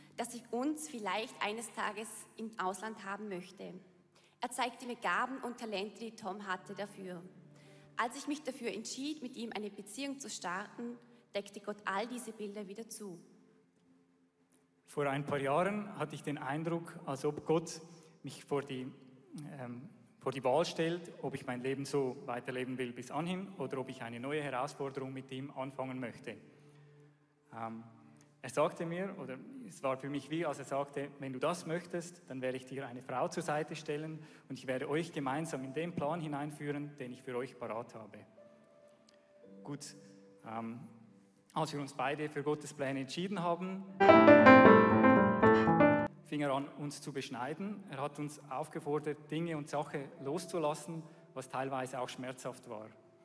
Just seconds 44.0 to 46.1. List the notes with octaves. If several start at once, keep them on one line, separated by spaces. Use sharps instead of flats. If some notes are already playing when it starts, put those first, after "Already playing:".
Already playing: G3 G4
E4
A2
D4
A2
C4
G3 A3
A2
C4
G3
A2 A3
E3
D4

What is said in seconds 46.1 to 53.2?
fing er an, uns zu beschneiden. Er hat uns aufgefordert, Dinge und Sachen loszulassen, was teilweise auch schmerzhaft war.